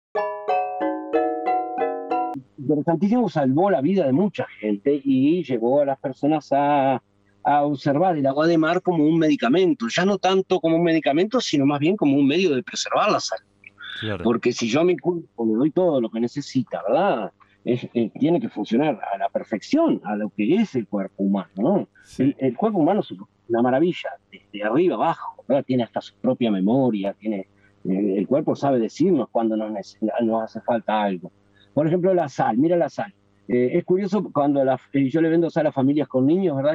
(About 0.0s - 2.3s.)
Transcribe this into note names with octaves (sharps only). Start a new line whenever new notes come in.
G#4 D#5 G#5 B5
G#4 C#5 F#5 A#5
D#4 F#4 C#5
E4 A#4 D#5 F#5
F#4 B4 F#5
C#4 F#4 A#4 D#5
E4 B4 F#5 B5